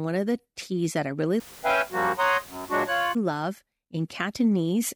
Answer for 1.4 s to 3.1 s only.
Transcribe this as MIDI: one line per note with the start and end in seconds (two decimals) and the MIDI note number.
1.65 1.82 61
1.65 1.82 71
1.65 1.82 76
1.65 1.82 77
1.65 1.82 79
1.65 1.82 80
1.92 2.12 42
1.92 2.12 53
1.92 2.12 55
1.92 2.12 58
1.92 2.12 66
2.19 2.37 73
2.19 2.37 78
2.19 2.37 82
2.19 2.37 84
2.19 2.37 87
2.47 2.65 42
2.70 2.84 46
2.70 2.84 54
2.70 2.84 56
2.70 2.84 62
2.70 2.84 66
2.88 3.12 65
2.88 3.12 73
2.88 3.12 90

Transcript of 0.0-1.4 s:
one of the teas that I really